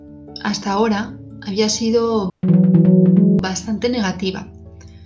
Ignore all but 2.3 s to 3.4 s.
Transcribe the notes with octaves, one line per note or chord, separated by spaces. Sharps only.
F#3
E3
F#3
F#3
E3
F#3
F#3
G#3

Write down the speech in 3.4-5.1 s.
bastante negativa.